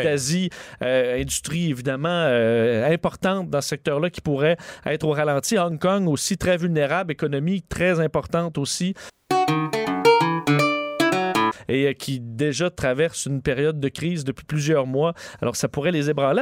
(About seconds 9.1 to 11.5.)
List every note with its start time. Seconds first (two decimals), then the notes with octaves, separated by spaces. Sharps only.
9.31 F#4
9.48 D#3
9.73 A3
9.87 F#2
10.05 A#4
10.20 E3
10.47 D3
10.59 D5
11.00 E4
11.12 F#3
11.35 A2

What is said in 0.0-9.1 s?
d'Asie, euh, industrie évidemment importante dans ce secteur-là qui pourrait être au ralenti. Hong Kong aussi très vulnérable, économie très importante aussi